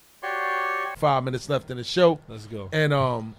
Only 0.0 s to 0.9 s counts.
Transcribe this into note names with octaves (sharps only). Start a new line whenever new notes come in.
F#4 G4 C#5 D5 C6 C#6